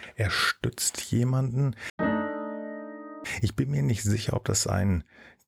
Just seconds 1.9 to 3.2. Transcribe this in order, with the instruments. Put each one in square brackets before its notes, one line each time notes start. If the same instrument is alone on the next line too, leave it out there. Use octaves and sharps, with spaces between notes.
[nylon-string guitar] A3 D4 [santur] D#4